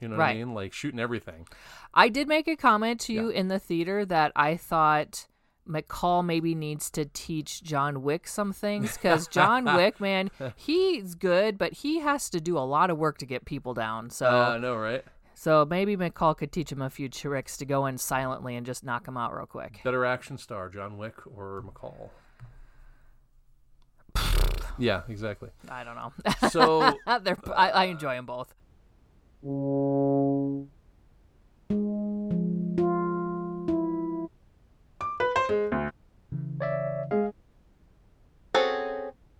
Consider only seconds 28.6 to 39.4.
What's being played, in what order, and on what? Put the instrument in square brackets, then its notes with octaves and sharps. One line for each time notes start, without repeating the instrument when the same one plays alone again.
[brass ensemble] C#3
[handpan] G#3
F3
F4
E4
[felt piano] D6
B4
C5
G#3
D2
[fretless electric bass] C#3 E3
[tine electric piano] C#5 D5 E5
[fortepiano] G#3 [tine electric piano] F5
[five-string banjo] C4 C#4 F#4 G#4 A4